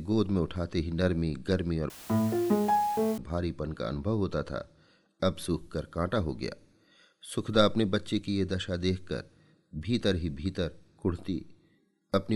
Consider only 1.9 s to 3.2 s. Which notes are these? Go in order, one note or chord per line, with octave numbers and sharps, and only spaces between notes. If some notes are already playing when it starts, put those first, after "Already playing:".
A2
F4
G#3
G#5
A3